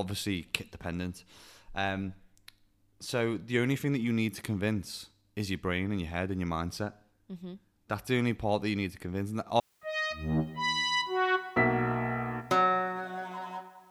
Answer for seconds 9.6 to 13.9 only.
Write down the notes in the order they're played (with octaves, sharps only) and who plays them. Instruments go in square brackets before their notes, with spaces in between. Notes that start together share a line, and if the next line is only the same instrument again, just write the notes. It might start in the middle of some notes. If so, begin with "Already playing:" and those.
[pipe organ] D#5
D#2
B5
F#4
[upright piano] B1 A#3 F#4 E5 B6
[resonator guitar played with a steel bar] F#3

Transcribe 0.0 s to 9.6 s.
Obviously, kit dependent. Um, so the only thing that you need to convince is your brain and your head and your mindset. Mm-hmm. That's the only part that you need to convince. And I